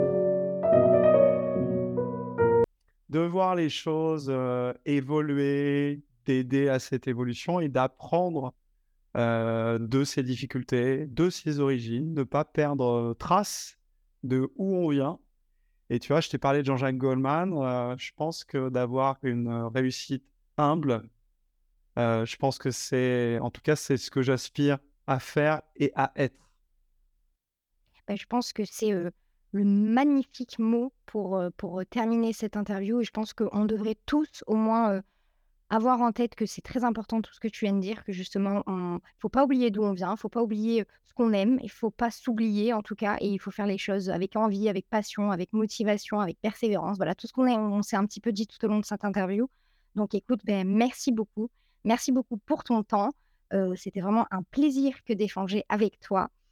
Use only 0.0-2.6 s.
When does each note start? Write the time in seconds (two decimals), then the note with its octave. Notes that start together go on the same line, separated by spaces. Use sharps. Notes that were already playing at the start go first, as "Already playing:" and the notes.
Already playing: C#3 F#3 D5
0.63 E5
0.72 B2 F#3 D#5
0.83 E5
0.93 D5
1.03 D#5
1.14 C#5
1.55 B2 F#3
1.97 B4
2.38 A#2 F3 A#4